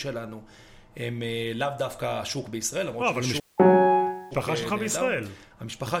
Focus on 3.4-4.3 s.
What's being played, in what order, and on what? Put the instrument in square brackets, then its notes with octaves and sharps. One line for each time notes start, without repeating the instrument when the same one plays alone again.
[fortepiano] F#3 [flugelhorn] G#5